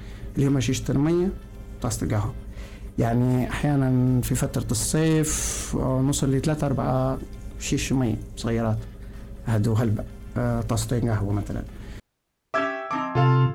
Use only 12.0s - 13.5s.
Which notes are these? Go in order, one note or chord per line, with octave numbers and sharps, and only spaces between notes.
C#4 G4 E5 D6 E6 G#6
F3 C4 D#4 D6
C3 F4 A4 F5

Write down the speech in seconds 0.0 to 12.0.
اللي هما شيشة المية وطاسه القهوه يعني أحيانا في فترة الصيف آه، نوصل لثلاثة أربعة شيش مية صغيرات هادو هلبة آه، طاستين قهوة مثلا.